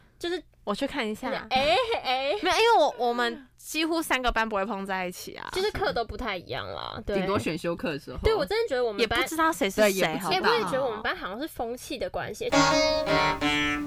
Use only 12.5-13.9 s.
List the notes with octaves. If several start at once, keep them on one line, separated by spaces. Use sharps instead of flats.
D#3 C#4 D4
D#4
D3 D#3 G3
D3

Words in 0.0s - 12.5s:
就是我去看一下。哎哎，没有，因为我我们几乎三个班不会碰在一起啊，就是课都不太一样啦。对，顶多选修课的时候。对，我真的觉得我们班也不知道谁是谁，哎，我也觉得我们班好像是风气的关系。